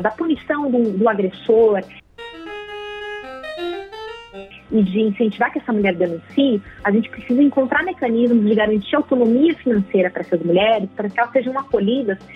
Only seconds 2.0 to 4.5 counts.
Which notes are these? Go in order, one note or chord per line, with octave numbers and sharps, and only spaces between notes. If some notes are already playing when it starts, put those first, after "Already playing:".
A#4
E4
G#4
G#4
G#4
C4
D#5
F4
G4
A4
A#4
G3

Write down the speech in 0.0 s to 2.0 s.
da punição do, do agressor